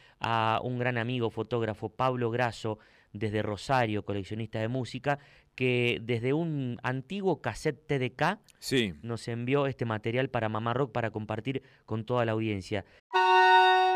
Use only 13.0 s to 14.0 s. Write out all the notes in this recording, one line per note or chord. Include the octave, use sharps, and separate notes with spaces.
F#4 A#5